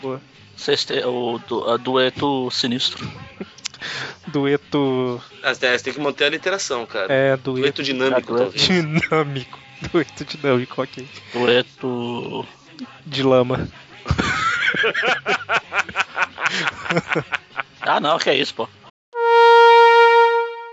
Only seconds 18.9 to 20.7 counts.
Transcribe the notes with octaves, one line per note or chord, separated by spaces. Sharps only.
A#4